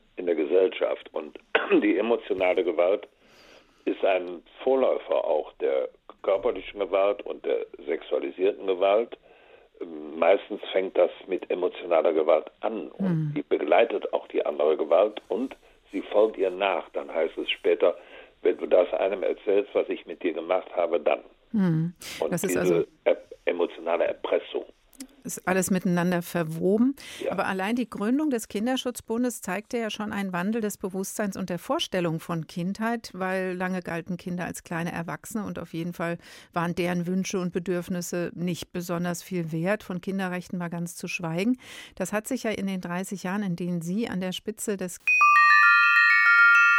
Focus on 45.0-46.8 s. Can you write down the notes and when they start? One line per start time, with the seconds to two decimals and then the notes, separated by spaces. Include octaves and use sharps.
45.07 D#7
45.21 D6
45.36 A#6
45.50 A6
45.63 F6
45.83 E7
45.96 A#6
46.10 C#7
46.26 F6
46.38 F6
46.55 E7